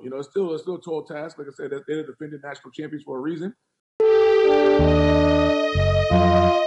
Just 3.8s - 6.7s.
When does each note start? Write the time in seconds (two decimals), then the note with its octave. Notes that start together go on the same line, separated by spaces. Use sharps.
4.00 G4 A4
4.46 D4
4.79 D#2 D#5
5.75 F#1
6.11 F2 F#3 F4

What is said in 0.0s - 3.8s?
You know, it's still it's still a tall task. Like I said, they're the defending national champions for a reason,